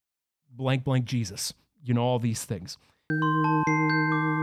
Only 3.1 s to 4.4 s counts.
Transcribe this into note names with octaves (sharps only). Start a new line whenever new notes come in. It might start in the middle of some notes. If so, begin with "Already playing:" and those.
Already playing: D#3 G6
C6
A5
D#3 C7
G6
D6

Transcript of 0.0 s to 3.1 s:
blank, blank Jesus, you know, all these things.